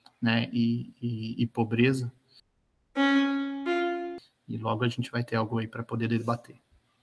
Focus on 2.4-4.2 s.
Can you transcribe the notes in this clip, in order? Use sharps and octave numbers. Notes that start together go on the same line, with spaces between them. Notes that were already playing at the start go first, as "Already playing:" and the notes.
C#4
F4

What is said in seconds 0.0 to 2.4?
né, e, e, e pobreza,